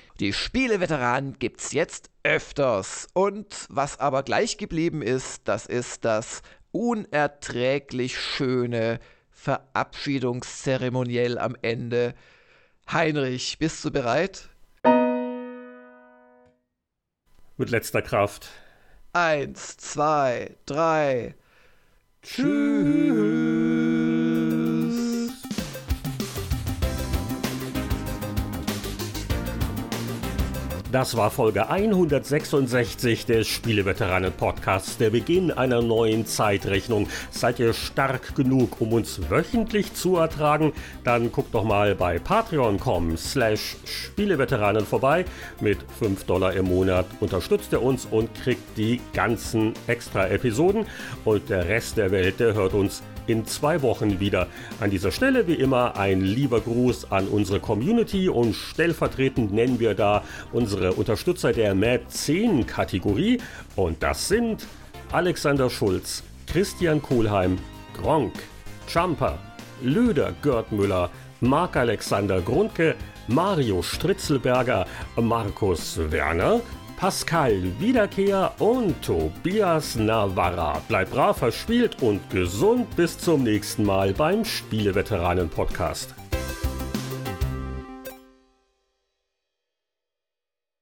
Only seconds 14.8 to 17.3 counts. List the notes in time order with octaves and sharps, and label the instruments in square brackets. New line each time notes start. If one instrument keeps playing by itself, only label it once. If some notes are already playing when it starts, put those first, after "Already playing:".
[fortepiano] B3 D#5 A#5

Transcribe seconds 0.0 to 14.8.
die Spieleveteranen gibt's jetzt öfters. Und was aber gleich geblieben ist, das ist das unerträglich schöne Verabschiedungszeremoniell am Ende Heinrich, bist du bereit?